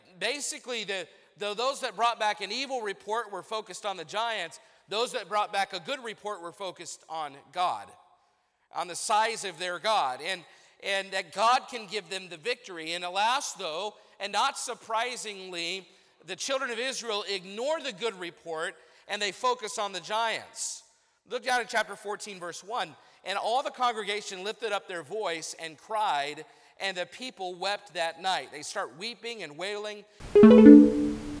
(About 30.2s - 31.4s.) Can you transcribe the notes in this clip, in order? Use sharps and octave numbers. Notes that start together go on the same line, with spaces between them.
G#4
A3
B4
A4
D4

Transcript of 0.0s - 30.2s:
basically, the, the, those that brought back an evil report were focused on the giants, those that brought back a good report were focused on God, on the size of their God, and, and that God can give them the victory. And alas, though, and not surprisingly, the children of Israel ignore the good report and they focus on the giants. Look down at chapter 14, verse 1. And all the congregation lifted up their voice and cried, and the people wept that night. They start weeping and wailing.